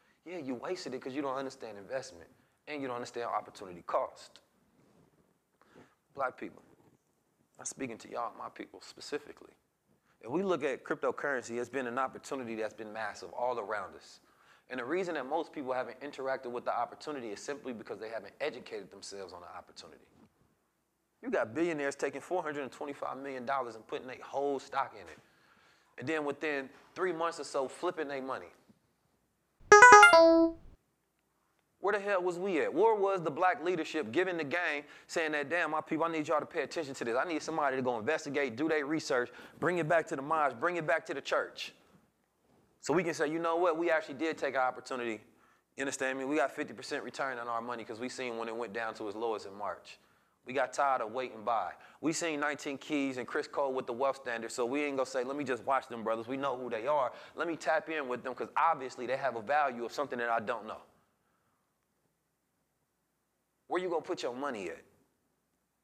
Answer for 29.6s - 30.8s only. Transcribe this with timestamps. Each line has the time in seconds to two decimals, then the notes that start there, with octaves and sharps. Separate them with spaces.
29.72 G#4
29.82 B4
29.92 G#4
30.03 F5
30.13 E4